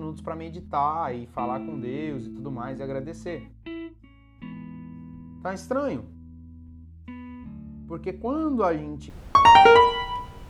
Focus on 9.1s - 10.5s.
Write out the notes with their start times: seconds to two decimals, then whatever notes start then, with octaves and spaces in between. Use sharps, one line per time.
9.35 C#6
9.45 A#5
9.55 G5
9.65 A#4
9.75 B5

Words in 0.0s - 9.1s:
minutos para meditar e falar com Deus e tudo mais e agradecer. Tá estranho? Porque quando a gente